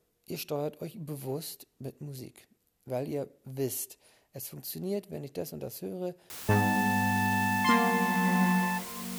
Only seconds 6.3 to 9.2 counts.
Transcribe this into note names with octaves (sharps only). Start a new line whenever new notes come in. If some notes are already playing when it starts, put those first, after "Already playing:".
G#2 G3 B3 F#5 A5
F#3 A#3 C6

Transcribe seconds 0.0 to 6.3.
ihr steuert euch bewusst mit Musik weil ihr wisst, es funktioniert, wenn ich das und das höre,